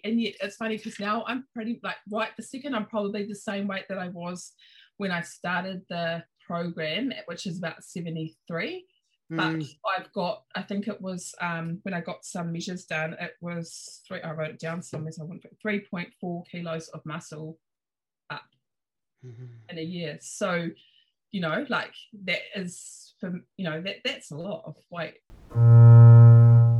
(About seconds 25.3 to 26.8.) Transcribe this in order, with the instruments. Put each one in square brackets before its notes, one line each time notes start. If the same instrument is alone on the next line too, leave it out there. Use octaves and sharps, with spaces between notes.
[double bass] A#2